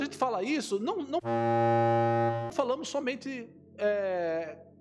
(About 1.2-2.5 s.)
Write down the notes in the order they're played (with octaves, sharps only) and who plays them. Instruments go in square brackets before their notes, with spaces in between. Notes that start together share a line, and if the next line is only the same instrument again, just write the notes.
[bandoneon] A#2